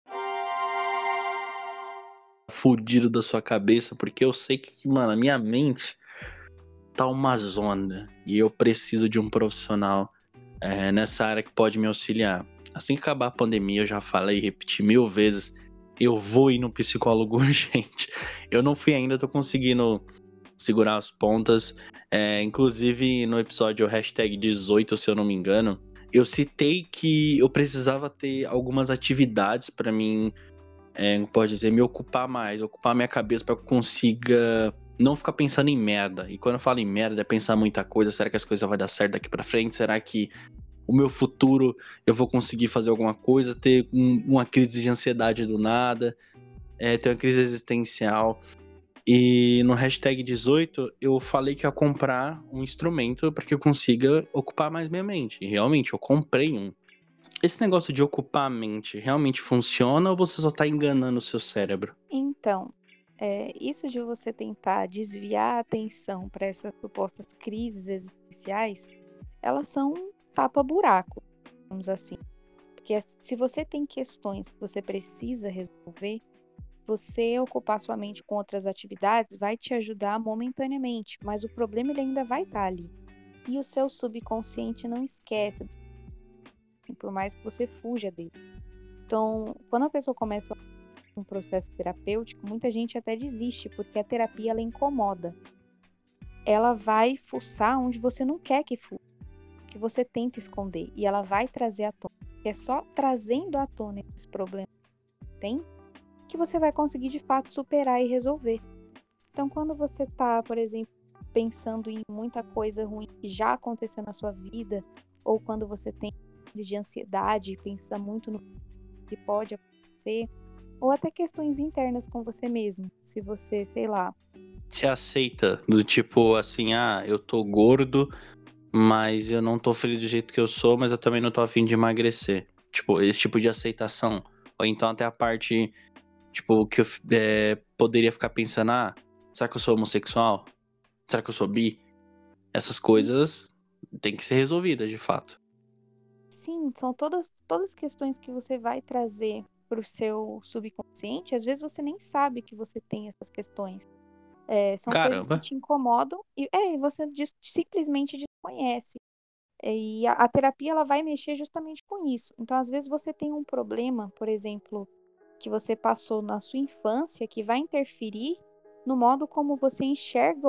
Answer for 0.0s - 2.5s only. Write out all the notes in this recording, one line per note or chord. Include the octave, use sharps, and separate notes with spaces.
G4 F5 A#5 C6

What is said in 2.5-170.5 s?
fudido da sua cabeça, porque eu sei que, mano, a minha mente tá uma zona e eu preciso de um profissional é, nessa área que pode me auxiliar. Assim que acabar a pandemia, eu já falei e repeti mil vezes, eu vou ir no psicólogo urgente. Eu não fui ainda, tô conseguindo segurar as pontas. É, inclusive no episódio hashtag 18, se eu não me engano, eu citei que eu precisava ter algumas atividades para mim, é, pode dizer, me ocupar mais, ocupar minha cabeça para que eu consiga não ficar pensando em merda. E quando eu falo em merda, é pensar muita coisa. Será que as coisas vão dar certo daqui para frente? Será que o meu futuro eu vou conseguir fazer alguma coisa? Ter um, uma crise de ansiedade do nada, é, ter uma crise existencial. E no hashtag 18 eu falei que ia comprar um instrumento para que eu consiga ocupar mais minha mente. E realmente eu comprei um. Esse negócio de ocupar a mente realmente funciona ou você só está enganando o seu cérebro? Então, é, isso de você tentar desviar a atenção para essas supostas crises existenciais, elas são tapa-buraco, vamos assim. Porque se você tem questões que você precisa resolver, você ocupar sua mente com outras atividades vai te ajudar momentaneamente, mas o problema ele ainda vai estar tá ali. E o seu subconsciente não esquece, por mais que você fuja dele. Então, quando a pessoa começa um processo terapêutico, muita gente até desiste, porque a terapia ela incomoda. Ela vai fuçar onde você não quer que fuça, que você tenta esconder, e ela vai trazer à tona. É só trazendo à tona esse problema que tem que você vai conseguir de fato superar e resolver. Então, quando você está, por exemplo, pensando em muita coisa ruim que já aconteceu na sua vida, ou quando você tem de ansiedade pensa muito no que pode acontecer, ou até questões internas com você mesmo. Se você, sei lá. Se aceita, do tipo assim, ah, eu tô gordo, mas eu não tô feliz do jeito que eu sou, mas eu também não tô afim de emagrecer. Tipo, esse tipo de aceitação. Ou então até a parte, tipo, que eu é, poderia ficar pensando, ah, será que eu sou homossexual? Será que eu sou bi? Essas coisas têm que ser resolvidas, de fato. Sim, são todas, todas questões que você vai trazer para o seu subconsciente. Às vezes você nem sabe que você tem essas questões. É, são Caramba. coisas que te incomodam e é, você des- simplesmente desconhece. E a, a terapia ela vai mexer justamente com isso. Então, às vezes você tem um problema, por exemplo, que você passou na sua infância, que vai interferir no modo como você enxerga